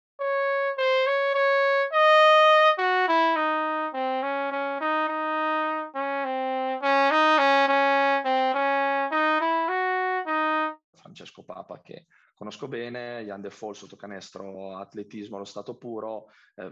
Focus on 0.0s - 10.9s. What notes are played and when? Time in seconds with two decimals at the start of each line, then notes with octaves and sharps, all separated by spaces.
0.20 C#5
0.78 C5
1.07 C#5
1.34 C#5
1.93 D#5
2.78 F#4
3.08 E4
3.36 D#4
3.94 C4
4.22 C#4
4.51 C#4
4.81 D#4
5.09 D#4
5.95 C#4
6.24 C4
6.82 C#4
7.11 D#4
7.38 C#4
7.68 C#4
8.25 C4
8.54 C#4
9.11 D#4
9.41 E4
9.69 F#4
10.27 D#4